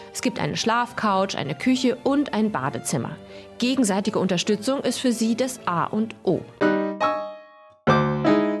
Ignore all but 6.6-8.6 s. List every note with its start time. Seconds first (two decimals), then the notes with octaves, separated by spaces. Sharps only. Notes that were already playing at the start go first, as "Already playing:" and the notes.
6.61 G3 D#4 F#6
7.01 D#5 G#5 C#6 E6
7.87 D2 C5 D6
8.24 G#3 D#4 E4